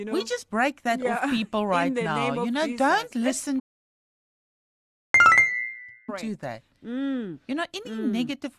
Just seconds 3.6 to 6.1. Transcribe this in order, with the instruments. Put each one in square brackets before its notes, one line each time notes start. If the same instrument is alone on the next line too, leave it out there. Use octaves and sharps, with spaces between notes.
[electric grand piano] C7
F6
E6
B6
C7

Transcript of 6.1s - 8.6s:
pray. to that. Mm. You know, any negative